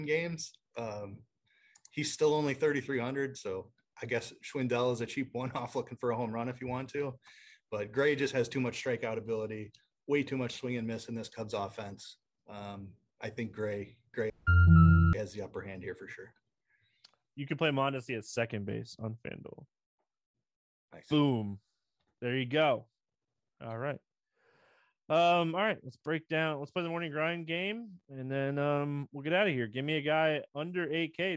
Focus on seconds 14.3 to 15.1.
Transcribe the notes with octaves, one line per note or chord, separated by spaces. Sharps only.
F2 F6
E3
E6
C3